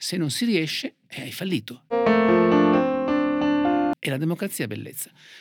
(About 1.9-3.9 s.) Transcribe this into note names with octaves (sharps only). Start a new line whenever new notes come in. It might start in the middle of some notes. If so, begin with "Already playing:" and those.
Already playing: A#3 C4
A3
F3
D4
C4
D4
D4
F4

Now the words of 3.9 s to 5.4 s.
E la democrazia è bellezza.